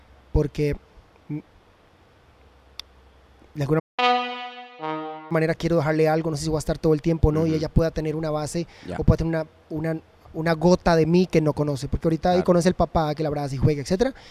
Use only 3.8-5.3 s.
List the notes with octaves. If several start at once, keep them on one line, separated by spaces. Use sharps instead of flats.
B3
D#3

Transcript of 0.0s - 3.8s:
porque de alguna